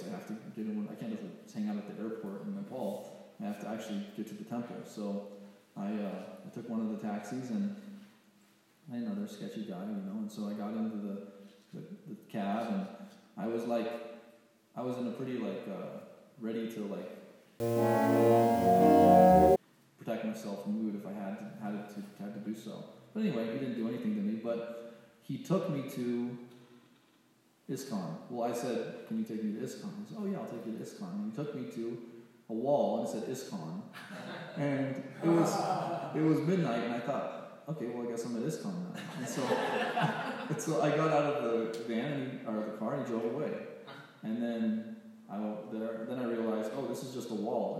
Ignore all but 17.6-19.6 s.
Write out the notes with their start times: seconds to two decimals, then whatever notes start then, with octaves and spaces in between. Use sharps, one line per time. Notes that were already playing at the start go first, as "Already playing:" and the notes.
Already playing: A#2
17.75 A3 C#4
17.99 A#2
18.26 A#3
18.50 F#2
18.75 D#3 A#3
19.00 F#3
19.25 D#2